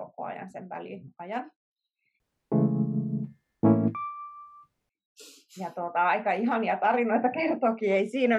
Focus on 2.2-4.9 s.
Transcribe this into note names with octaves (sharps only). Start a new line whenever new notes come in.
C#3 E3 G#3 A3
A2 E3 A3 A#3 C#4 E4
D6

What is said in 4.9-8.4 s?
Ja tuota, aika ihania tarinoita kertokin, ei siinä